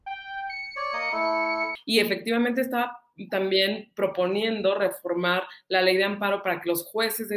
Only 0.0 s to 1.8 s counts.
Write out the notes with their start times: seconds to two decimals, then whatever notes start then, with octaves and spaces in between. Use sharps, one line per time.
0.06 G5
0.49 C#7
0.76 C#5 D5
0.93 A#3 D#5 D#6
1.12 A3 E4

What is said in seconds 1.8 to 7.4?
Y efectivamente estaba también proponiendo reformar la ley de amparo para que los jueces de